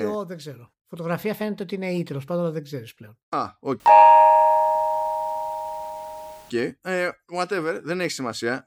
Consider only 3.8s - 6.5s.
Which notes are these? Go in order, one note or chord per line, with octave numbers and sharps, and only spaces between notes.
D#5 G#5 A#5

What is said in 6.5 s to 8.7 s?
Okay. Ε, whatever, δεν έχει σημασία.